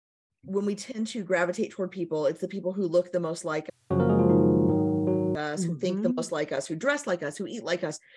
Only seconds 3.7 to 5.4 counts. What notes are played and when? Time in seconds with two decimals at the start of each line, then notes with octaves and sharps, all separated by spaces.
3.90 F#2 C#3 F3 F#3 F#4
4.00 A#3 A#4
4.09 G#3 G#4
4.19 F3 F4
4.29 D#3 D#4
4.68 G#2 D#3 F#3
5.07 F#3 F#4